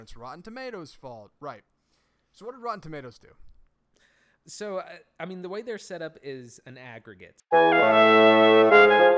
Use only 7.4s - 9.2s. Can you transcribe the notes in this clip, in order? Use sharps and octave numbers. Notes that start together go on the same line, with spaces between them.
E2 E3 G#5
G#3 F5
A2 A3
E5
G#2 G#3 F5
G#5
F3